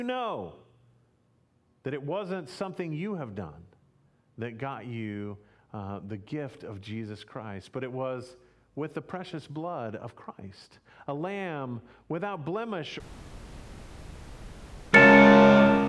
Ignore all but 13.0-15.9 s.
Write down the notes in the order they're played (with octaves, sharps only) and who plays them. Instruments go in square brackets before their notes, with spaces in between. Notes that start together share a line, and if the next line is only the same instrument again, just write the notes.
[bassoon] F#2 [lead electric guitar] C#3 G#3 [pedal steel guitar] A#4 A5 [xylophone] A6 C#7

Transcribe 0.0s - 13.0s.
know that it wasn't something you have done that got you uh, the gift of Jesus Christ, but it was with the precious blood of Christ, a lamb without blemish